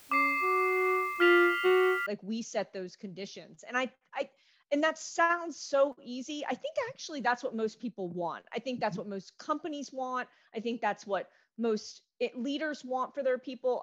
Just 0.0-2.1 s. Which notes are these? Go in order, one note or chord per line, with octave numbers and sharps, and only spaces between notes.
C#4 D6 C7
F#4
F4 F6 B6 F7
F#4